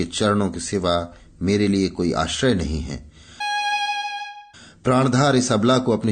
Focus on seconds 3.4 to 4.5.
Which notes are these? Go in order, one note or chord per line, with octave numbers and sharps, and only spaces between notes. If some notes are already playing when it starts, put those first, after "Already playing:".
Already playing: G#5